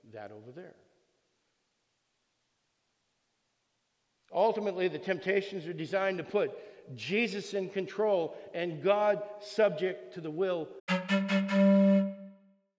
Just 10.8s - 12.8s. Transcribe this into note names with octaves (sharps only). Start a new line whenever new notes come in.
F#3
G3
G3
G3